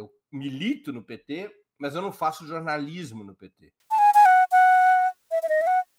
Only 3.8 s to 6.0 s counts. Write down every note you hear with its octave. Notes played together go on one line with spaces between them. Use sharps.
A5
G#5
G#5
F#5
F#5
E5
E5
D#5
E5
F#5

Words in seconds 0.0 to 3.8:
eu milito no PT, mas eu não faço jornalismo no PT.